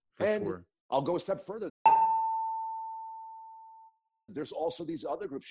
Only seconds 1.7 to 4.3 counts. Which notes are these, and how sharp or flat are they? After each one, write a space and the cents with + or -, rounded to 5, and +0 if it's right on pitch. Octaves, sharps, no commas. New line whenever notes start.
A5 +25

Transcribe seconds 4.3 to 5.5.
There's also these other groups.